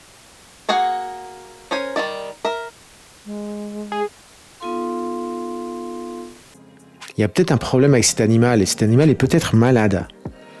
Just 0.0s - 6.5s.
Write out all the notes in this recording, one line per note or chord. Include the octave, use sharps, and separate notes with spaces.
A#3 F#4 G#4 F#5
C#4 A#4 C5 G#5
D#3 G3 E4 D5
A#4 E5
G#3
G#4
B3 D#4 F4 A4 F5 C6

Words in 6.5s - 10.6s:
Il y a peut-être un problème avec cet animal et cet animal est peut-être malade.